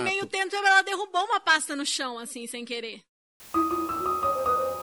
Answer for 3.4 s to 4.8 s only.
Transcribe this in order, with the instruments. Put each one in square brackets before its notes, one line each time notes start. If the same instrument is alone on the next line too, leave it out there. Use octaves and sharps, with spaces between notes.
[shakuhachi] E4 [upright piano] D#6
[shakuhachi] F4 [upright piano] D#6
[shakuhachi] E4
[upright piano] E6
[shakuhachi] F#4
[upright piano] D#6
[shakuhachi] C#5 [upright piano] D#6
[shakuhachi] C5
[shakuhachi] B4 [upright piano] D#6
[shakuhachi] C5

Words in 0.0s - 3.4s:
meio tempo ela derrubou uma pasta no chão, assim, sem querer.